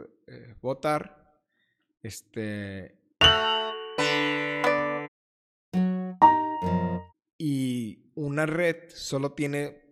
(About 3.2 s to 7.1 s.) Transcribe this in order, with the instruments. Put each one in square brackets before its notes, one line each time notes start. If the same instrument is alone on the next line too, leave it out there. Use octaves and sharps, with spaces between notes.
[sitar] A3 [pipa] F#4 [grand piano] F7 F#7
[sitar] D3 B4
[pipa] B3 D5
[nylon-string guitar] F#3 F#4 C#5
[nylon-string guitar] D#4 G4 [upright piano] A#5
[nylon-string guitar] F#2 B2 F3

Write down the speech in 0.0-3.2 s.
eh, votar, este,